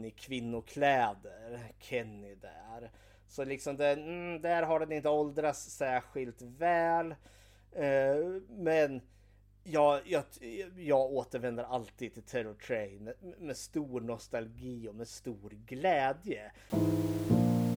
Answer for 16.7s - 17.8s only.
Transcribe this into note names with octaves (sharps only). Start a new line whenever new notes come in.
G#2 E3 G#3
A#2 F3 A#3 D4